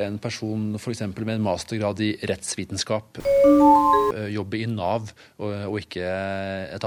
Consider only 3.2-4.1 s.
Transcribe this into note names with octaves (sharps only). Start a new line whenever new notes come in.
C#5
D4
A5
C6
G#4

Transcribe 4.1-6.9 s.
eh, jobbe i Nav, og ikke et